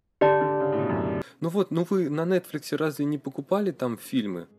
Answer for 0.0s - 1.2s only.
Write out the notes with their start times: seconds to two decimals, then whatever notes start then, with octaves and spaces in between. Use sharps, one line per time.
0.21 D3 G4 D5 A5
0.41 D3
0.60 C#3
0.72 A2
0.79 B2
0.89 F#2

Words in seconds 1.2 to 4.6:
ну вот, ну вы на Netflix разве не покупали там фильмы?